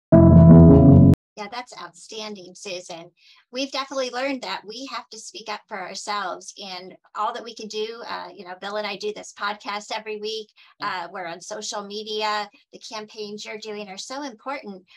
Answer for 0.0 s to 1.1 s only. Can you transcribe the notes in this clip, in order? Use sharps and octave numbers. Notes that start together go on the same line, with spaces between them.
F1 E4
E3
E2
C#3
F#1